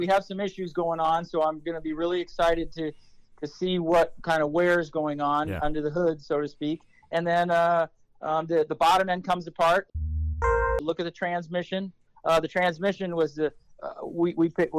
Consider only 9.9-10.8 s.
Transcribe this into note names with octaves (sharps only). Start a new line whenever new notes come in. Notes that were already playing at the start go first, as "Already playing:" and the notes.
D#2
A1 A#4 C5